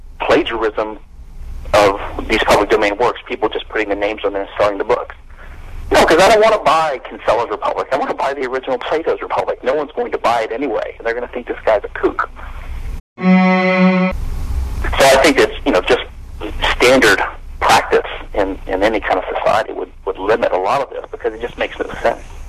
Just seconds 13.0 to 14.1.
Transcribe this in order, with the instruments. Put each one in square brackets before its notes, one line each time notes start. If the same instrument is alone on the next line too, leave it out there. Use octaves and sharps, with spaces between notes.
[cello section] F#3